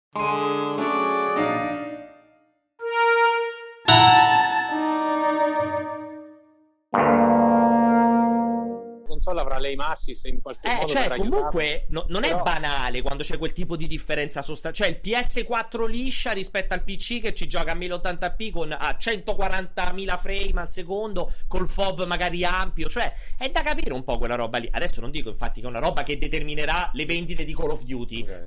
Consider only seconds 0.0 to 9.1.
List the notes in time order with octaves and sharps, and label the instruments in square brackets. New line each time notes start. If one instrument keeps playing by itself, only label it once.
[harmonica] D3 [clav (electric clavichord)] G#3 [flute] G#4 [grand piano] C6 D#7
[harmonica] F#3 D5 [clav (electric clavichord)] A3 C#4 [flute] G#4
[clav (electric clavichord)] A#1 D#5 [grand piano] D4 D#4 F5
[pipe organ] A#4
[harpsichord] E4 F#5 A#5 [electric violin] A5
[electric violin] D#4 D5
[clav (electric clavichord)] D2 G2 [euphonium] A#3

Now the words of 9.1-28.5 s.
console avrà lei assist in qualche eh, modo cioè comunque no, non Però... è banale quando c'è quel tipo di differenza sostanziale cioè il PS4 liscia rispetto al PC che ci gioca a 1080p con a 140.000 frame al secondo col FOV magari ampio cioè è da capire un po' quella roba lì adesso non dico infatti che è una roba che determinerà le vendite di Call of Duty okay.